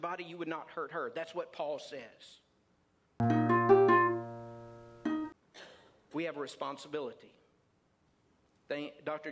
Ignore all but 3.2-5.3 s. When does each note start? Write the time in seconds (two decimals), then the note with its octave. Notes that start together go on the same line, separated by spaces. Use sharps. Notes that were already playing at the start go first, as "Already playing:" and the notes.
Already playing: A#2
3.30 D#4
3.49 F4
3.69 G4
3.88 F4
5.05 D#4